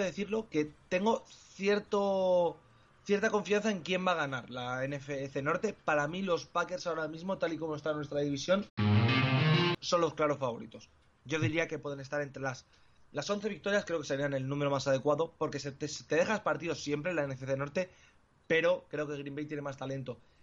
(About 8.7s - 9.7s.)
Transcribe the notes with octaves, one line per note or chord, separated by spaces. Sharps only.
G#2
A#2
C3
C3
D#3
F3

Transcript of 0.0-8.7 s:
decirlo que tengo cierto cierta confianza en quién va a ganar la NFC Norte. Para mí los Packers ahora mismo, tal y como está nuestra división,